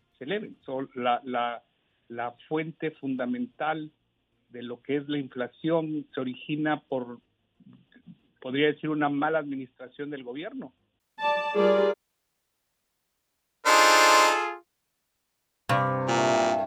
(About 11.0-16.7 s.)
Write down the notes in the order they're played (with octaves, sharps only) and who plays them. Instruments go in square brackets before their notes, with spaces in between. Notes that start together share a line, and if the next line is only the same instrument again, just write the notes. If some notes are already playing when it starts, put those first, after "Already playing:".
[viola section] D5 A5
G3 F4 G#4 A#4 D5
[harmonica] D4 D#4 C5 [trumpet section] F4 G#4 A4
[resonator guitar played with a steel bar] G2 [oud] C3
[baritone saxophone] A#2 [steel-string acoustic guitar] F#3 D4 E4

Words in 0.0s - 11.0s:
se eleven. la, la, la fuente fundamental de lo que es la inflación se origina por, podría decir, una mala administración del gobierno,